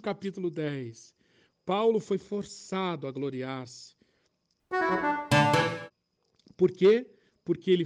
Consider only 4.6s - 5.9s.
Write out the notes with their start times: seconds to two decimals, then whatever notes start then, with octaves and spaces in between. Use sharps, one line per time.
4.72 F#4
4.81 E4
4.89 F#3 F#4
5.02 D4
5.32 D3 D4
5.53 E3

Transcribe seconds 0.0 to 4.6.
capítulo 10. Paulo foi forçado a gloriar-se.